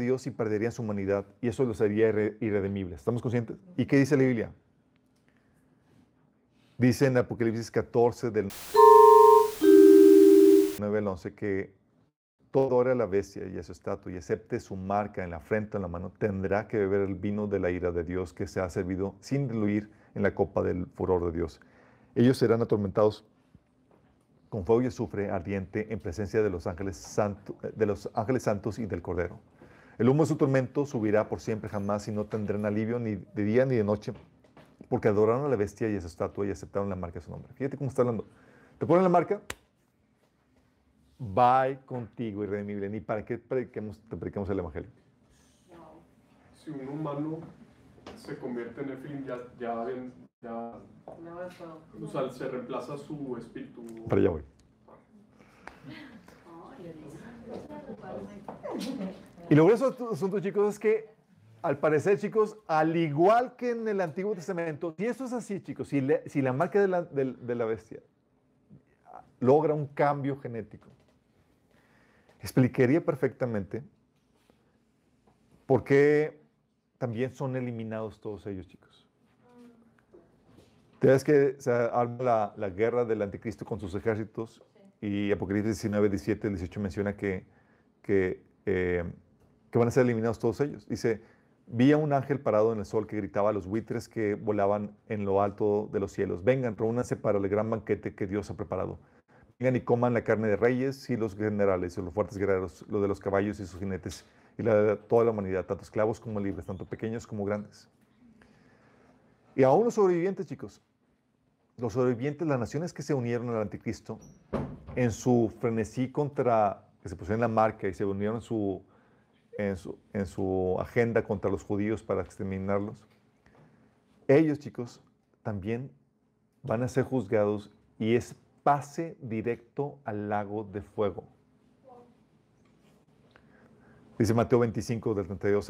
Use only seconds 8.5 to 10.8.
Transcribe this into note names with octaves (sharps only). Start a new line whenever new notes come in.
G#4 A4 A#5 C6
D#4 E4 G4